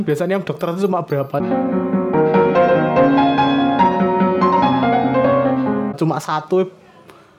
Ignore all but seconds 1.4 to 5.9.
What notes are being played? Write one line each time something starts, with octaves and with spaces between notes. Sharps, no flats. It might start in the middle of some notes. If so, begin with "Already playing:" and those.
Already playing: A#2 F#3
C4
F#3
F#3
D#3 A#4
F#3 A#4
F4 C5
C5
D#3
C#3 C5
F4 G#5
C#3 G#5
F4
F#3 A#5
F#3
F#3
F#3 C6
A#5
C3 G#5
G#5
A#3 F5
F#5
C3
C5
C3 C#5
C4
G#3